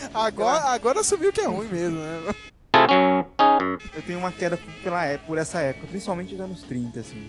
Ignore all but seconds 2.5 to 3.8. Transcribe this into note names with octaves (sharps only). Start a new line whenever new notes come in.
C3 A3 E4 F4 G#4 A5
F#2 F#3 C#4
C#4 D#4 G#4
F#2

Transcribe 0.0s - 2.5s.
agora, agora assumiu que é ruim mesmo, né?